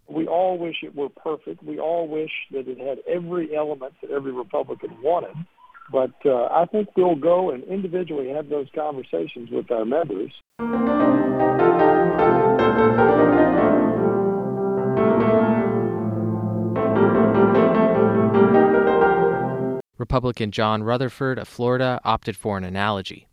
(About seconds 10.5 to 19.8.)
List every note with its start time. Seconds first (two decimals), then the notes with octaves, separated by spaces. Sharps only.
10.59 A#3
10.73 C4
10.87 D4
10.99 C3 C4 D#4
11.20 C3
11.39 C3 D#4 G4
11.59 F3 F4 A4
11.79 F3 D#4 G4
11.99 F3
12.13 G4
12.19 C3 F4 A4
12.39 C3
12.59 A#2 A4 C5
12.78 A#2 A4 C5
12.98 F3 G4 A#4
13.08 D4
13.18 F3 C4 D#4
13.32 F4
13.38 F3 C4 D#4
13.53 D4
13.58 A#2 A3 C4
13.77 F3 A3
13.97 F3 G3
14.17 G3
14.38 C3
14.57 G3
14.77 C3
14.97 A#2 A3
15.08 A#3
15.17 A#2 A3
15.37 A#2
15.57 G3
15.76 F3
15.96 A2
16.16 F3
16.35 A2
16.56 F3
16.76 A2 A3 C4
16.95 F3 G3 A#3
17.15 A2 A3 C4
17.34 F3 G3 A#3
17.54 F3 A3 C4
17.74 F3 A3
17.94 A2 G3
18.14 C3 A3
18.34 C3 G3 A#3
18.53 G3 D#4 G4
18.74 G3 A#4
18.87 C5
18.93 F3
19.01 G4 A#4
19.13 F3
19.33 C3
19.53 C3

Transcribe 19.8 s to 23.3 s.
Republican John Rutherford of Florida opted for an analogy.